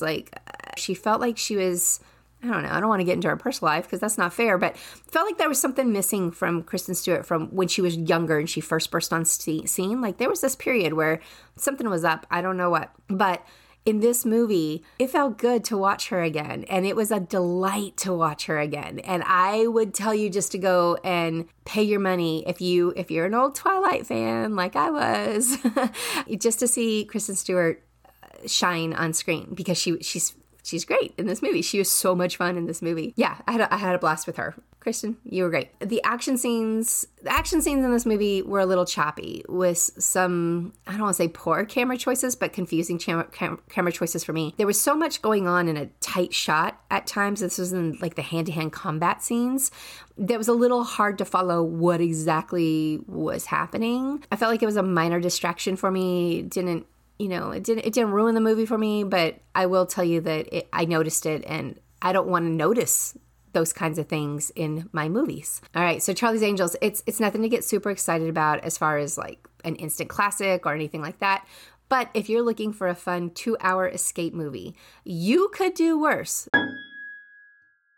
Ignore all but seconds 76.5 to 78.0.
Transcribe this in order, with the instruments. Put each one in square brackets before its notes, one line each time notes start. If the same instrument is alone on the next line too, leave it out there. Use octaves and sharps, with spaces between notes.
[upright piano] G#6